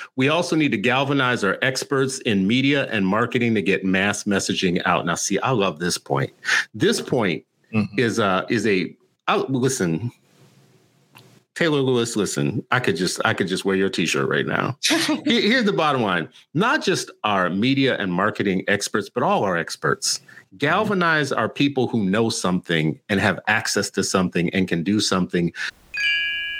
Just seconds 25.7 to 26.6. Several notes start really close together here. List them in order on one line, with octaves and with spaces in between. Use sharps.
D#7 G#6 D7 F#7 F7